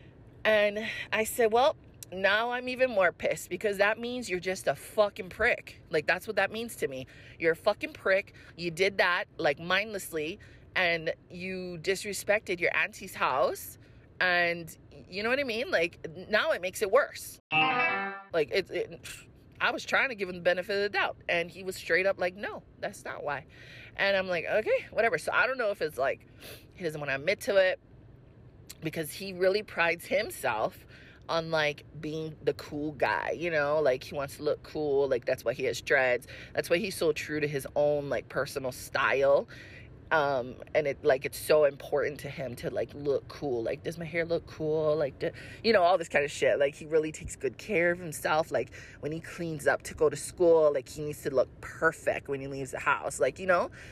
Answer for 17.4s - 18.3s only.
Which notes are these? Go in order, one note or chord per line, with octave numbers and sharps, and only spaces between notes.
D#3
C4
B3
E4
G3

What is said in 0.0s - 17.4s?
And I said, well, now I'm even more pissed because that means you're just a fucking prick. Like, that's what that means to me. You're a fucking prick. You did that, like, mindlessly, and you disrespected your auntie's house. And you know what I mean? Like, now it makes it worse.